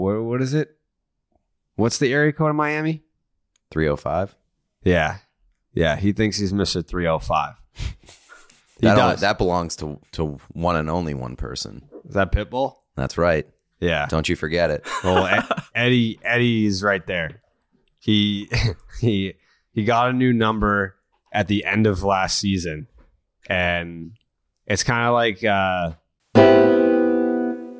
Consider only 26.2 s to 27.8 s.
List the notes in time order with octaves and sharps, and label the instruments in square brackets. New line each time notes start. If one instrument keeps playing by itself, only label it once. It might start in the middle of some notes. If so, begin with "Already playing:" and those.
[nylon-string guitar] B3 C4 E4 G4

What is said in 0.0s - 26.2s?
What, what is it? What's the area code of Miami? 305. Yeah, yeah. He thinks he's Mister Three Hundred Five. He That, does. that belongs to to one and only one person. is that Pitbull? That's right. Yeah. Don't you forget it. Well, Ed- Eddie Eddie's right there. He he he got a new number at the end of last season, and it's kind of like uh,